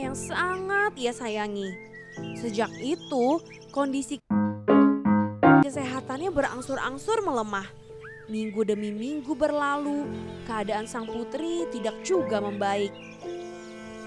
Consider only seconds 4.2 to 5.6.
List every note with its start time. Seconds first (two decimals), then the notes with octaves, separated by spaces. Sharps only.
4.30 G#2
4.68 G#3 C#4
5.05 G#2
5.43 D#3 C#4 F4